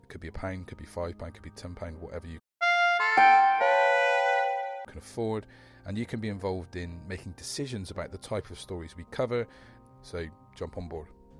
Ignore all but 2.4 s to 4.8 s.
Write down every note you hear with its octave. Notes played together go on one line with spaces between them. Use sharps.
F5
A4 C6
G5
B4 C#5 F5 A5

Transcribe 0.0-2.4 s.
It could be a pound, could be five pound, could be ten pound, whatever you